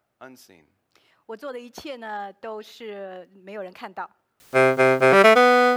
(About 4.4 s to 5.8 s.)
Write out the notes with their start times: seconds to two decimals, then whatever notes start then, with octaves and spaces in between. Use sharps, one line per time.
4.54 C3
4.78 C3
5.01 C3
5.13 G3
5.24 A3
5.36 B3